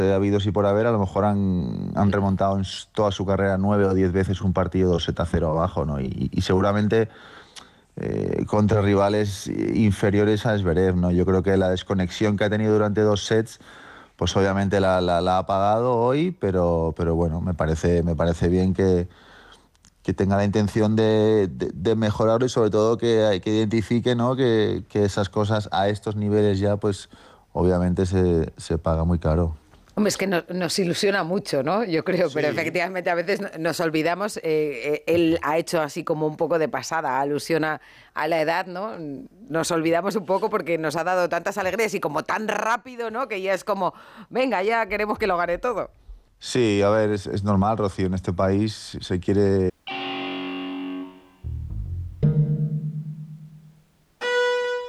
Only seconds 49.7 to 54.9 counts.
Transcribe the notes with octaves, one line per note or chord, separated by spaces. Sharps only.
C#4 F#4 G5
D#1
G#1
F1
D3 D#3 G3 A3
B4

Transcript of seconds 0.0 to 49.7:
eh, habidos y por haber, a lo mejor han, han remontado en toda su carrera 9 o 10 veces un partido 2 set a 0 abajo, ¿no? Y, seguramente eh, contra rivales inferiores a Zverev, ¿no? Yo creo que la desconexión que ha tenido durante dos sets, pues obviamente la, la- la ha pagado hoy, pero, pero bueno, me parece, me parece bien que, que tenga la intención de, de- de mejorarlo y sobre todo que, que identifique ¿no? que, que esas cosas a estos niveles ya, pues obviamente se, se paga muy caro. Hombre, es que no- nos ilusiona mucho, ¿no? Yo creo, pero efectivamente a veces no- nos olvidamos. eh, eh, él ha hecho así como un poco de pasada, alusión a, a la edad, ¿no? Nos olvidamos un poco porque nos ha dado tantas alegrías y como tan rápido, ¿no? Que ya es como, venga, ya queremos que lo gane todo. Sí, a ver, es, es normal, Rocío, en este país se quiere...